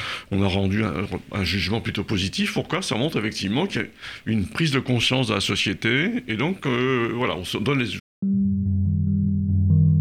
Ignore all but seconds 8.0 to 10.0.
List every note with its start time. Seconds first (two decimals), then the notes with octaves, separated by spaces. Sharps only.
8.22 G3
8.44 F#2
8.65 F#2
8.86 D#3
9.07 G3
9.29 F#2
9.50 F#2
9.70 D#3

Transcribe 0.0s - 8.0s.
On a rendu un, un jugement plutôt positif. Pourquoi? Ça montre effectivement qu'il y a une prise de conscience de la société. Et donc, euh, voilà, on se donne les.